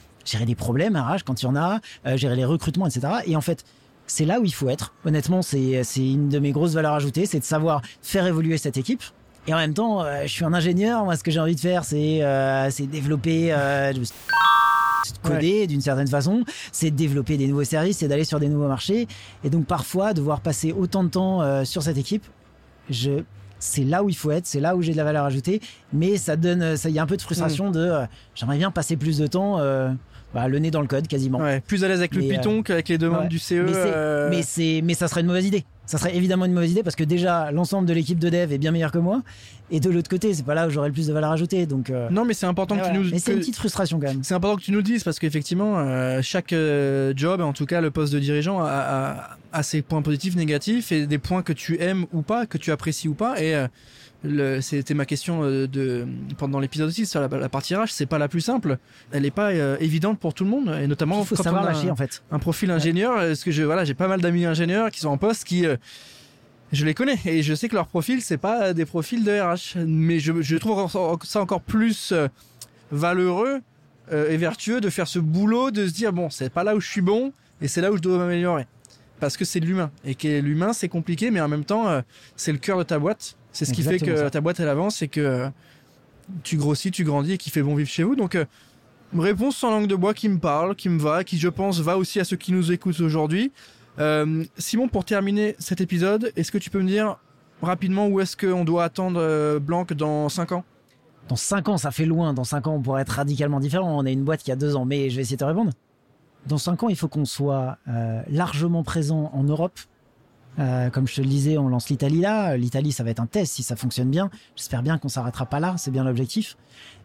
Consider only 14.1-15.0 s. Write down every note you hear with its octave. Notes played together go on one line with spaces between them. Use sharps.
A#5 C#6 D6 E6 G6